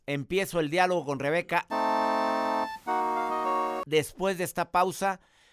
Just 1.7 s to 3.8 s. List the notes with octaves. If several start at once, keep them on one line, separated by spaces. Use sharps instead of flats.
A3 C4 D#4 A5
A#3 D#4 F#4 F#5
F5
D#5
C#5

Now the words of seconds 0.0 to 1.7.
Empiezo el diálogo con Rebeca.